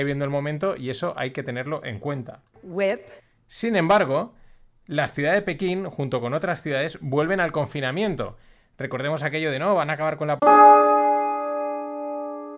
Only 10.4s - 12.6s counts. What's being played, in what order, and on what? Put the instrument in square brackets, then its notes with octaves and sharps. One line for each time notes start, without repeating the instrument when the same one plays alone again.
[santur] D4 G#4